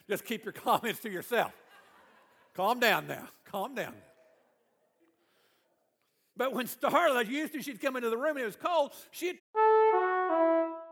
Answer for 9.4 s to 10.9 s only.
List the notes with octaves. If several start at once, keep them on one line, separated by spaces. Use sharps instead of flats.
A4
F#4
E4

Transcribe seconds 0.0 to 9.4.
Just keep your comments to yourself. Calm down now. Calm down. But when Starla used to, she'd come into the room and it was cold, she'd